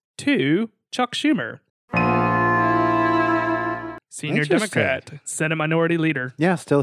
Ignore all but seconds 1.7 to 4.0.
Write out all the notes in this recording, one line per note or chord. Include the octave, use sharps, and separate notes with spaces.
A#1 B3 F4 D#7
E4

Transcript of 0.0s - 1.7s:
to Chuck Schumer,